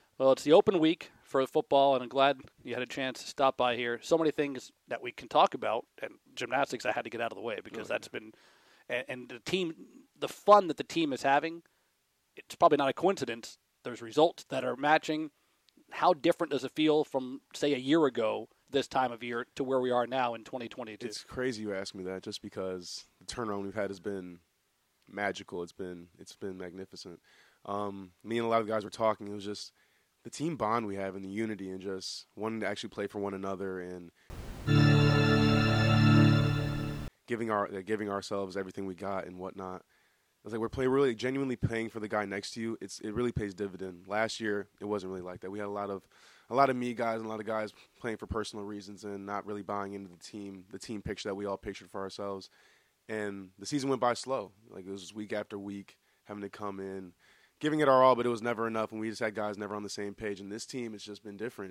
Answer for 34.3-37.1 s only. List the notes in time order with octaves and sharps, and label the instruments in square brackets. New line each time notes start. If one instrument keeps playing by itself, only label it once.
[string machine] A2 D3 E6 F6 A6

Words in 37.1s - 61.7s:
giving our giving ourselves everything we got and whatnot. It's like we're play really genuinely paying for the guy next to you. It's it really pays dividend. Last year it wasn't really like that. We had a lot of a lot of me guys and a lot of guys playing for personal reasons and not really buying into the team the team picture that we all pictured for ourselves. And the season went by slow. Like it was week after week having to come in, giving it our all, but it was never enough. And we just had guys never on the same page. And this team, it's just been different.